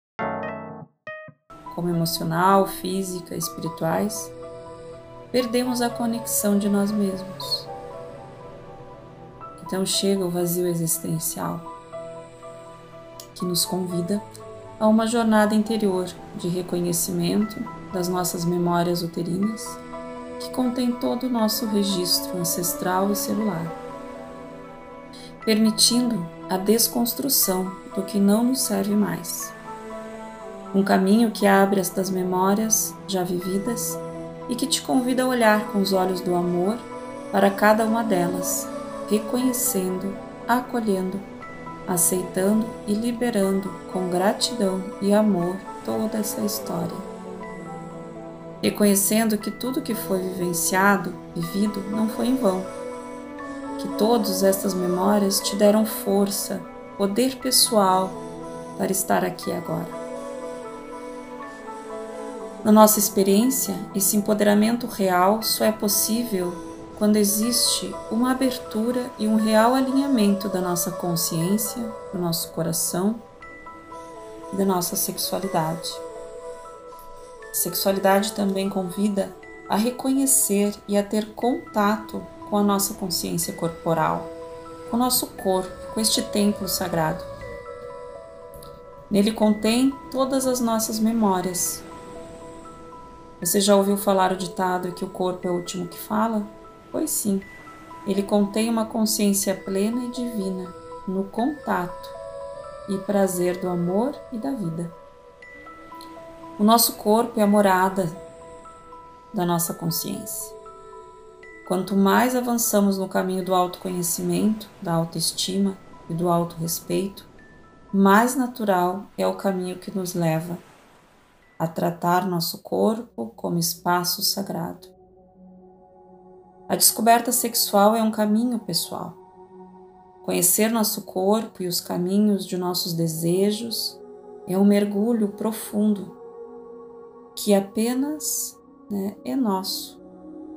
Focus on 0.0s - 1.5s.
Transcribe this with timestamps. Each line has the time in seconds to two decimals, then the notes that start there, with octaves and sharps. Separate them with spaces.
0.19 F#2 D#3 F#3 A3 F5
0.43 D#5
0.48 E5
1.07 D#5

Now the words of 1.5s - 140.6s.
como emocional, física, espirituais, perdemos a conexão de nós mesmos. Então chega o vazio existencial que nos convida a uma jornada interior de reconhecimento das nossas memórias uterinas, que contém todo o nosso registro ancestral e celular, permitindo a desconstrução do que não nos serve mais. Um caminho que abre estas memórias já vividas e que te convida a olhar com os olhos do amor para cada uma delas, reconhecendo, acolhendo aceitando e liberando com gratidão e amor toda essa história. Reconhecendo que tudo que foi vivenciado, vivido, não foi em vão. Que todas estas memórias te deram força, poder pessoal para estar aqui agora. Na nossa experiência, esse empoderamento real só é possível quando existe uma abertura e um real alinhamento da nossa consciência, do nosso coração e da nossa sexualidade. A sexualidade também convida a reconhecer e a ter contato com a nossa consciência corporal, com o nosso corpo, com este templo sagrado. Nele contém todas as nossas memórias. Você já ouviu falar o ditado que o corpo é o último que fala? Pois sim, ele contém uma consciência plena e divina no contato e prazer do amor e da vida. O nosso corpo é a morada da nossa consciência. Quanto mais avançamos no caminho do autoconhecimento, da autoestima e do autorrespeito, mais natural é o caminho que nos leva a tratar nosso corpo como espaço sagrado a descoberta sexual é um caminho pessoal. Conhecer nosso corpo e os caminhos de nossos desejos é um mergulho profundo que apenas né, é nosso